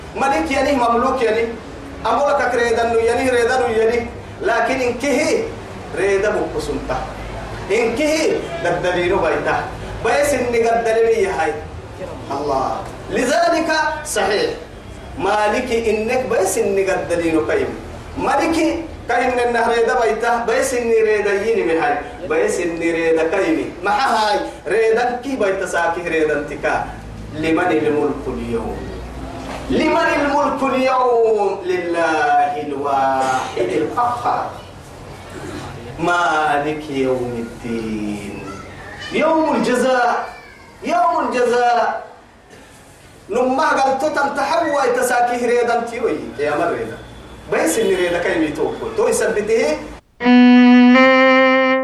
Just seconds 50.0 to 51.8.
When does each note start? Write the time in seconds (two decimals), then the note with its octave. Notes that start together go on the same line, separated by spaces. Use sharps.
50.22 B3
50.95 C4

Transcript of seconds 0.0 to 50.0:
ملك يعني مملوك يعني أمولك كريدان يعني ريدان يعني لكن إن كه ريدا بقسمتا إن كه قدري بيتا. بس إني قدري هاي الله. لذلك صحيح. مالك إنك بس إني قدرين قيم مالك كاين النهر ريدا بيتا. بس إني ريدا يني من هاي بس إني ريدا كيمي. مع هاي ريدا كي بيتا ساكي ريدا انتكا. لمن الملك اليوم؟ لمن الملك اليوم؟ لله الواحد القهار. مالك يوم الدين؟ يوم الجزاء يوم الجزاء. نما قال تتم تحوى تساكي ريدا تيوي. يا مريدا بس إن ريدا كي يتوقف تو يثبته